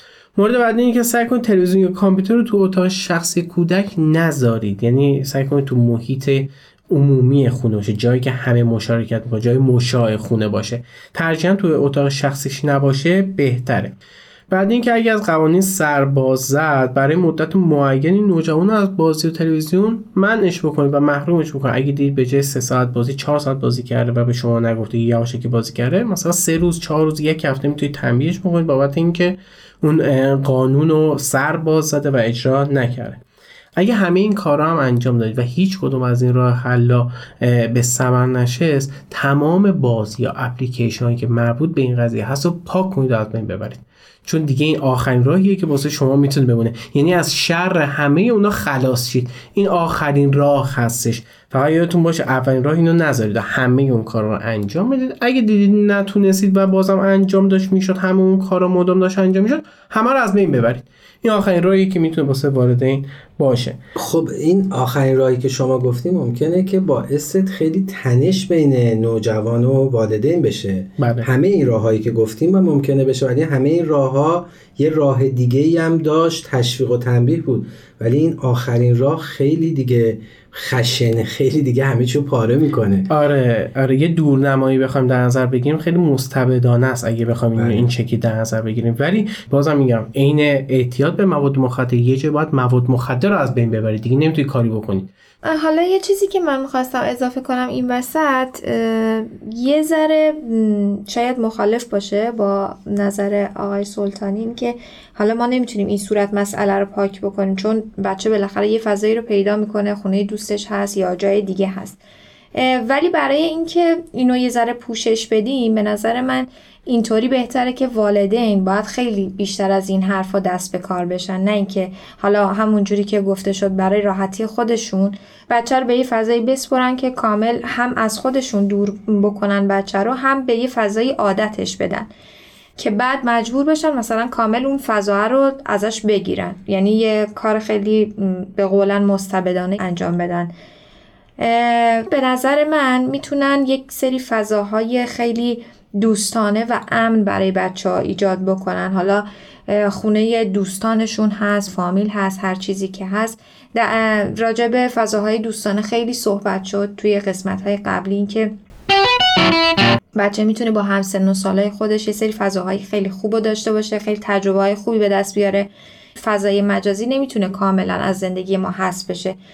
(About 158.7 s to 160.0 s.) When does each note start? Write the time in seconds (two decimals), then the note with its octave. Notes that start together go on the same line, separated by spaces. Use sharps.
158.89 G4
159.04 B4
159.20 F#5
159.37 F#3 E4
159.52 E4
159.78 A#2 G3